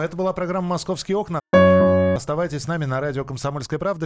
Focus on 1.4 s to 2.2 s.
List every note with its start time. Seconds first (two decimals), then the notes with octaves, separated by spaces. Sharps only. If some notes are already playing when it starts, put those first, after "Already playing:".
1.53 F#2 C#5
1.80 F#2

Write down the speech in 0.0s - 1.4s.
Это была программа «Московские окна».